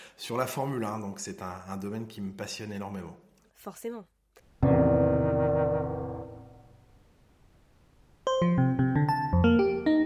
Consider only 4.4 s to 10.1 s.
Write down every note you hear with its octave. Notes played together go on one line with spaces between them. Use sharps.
A1 E2 C3 D#3 D5
C5
F3
C3
C3
D3
A5
F2
A#3
G4
D#4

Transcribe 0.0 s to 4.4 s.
sur la Formule 1. Donc, c'est un, un domaine qui me passionne énormément. Forcément.